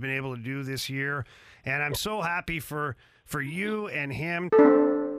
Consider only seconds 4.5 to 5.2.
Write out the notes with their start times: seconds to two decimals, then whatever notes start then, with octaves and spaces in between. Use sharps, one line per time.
4.52 A4
4.59 D4
4.65 C4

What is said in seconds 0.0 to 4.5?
been able to do this year. And I'm so happy for for you and him